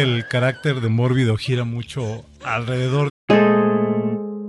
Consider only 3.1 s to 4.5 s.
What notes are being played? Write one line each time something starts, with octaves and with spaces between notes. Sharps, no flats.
A#2 G#3 A3 G#4 A4 C5 D#5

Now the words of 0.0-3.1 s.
el carácter de Mórbido gira mucho alrededor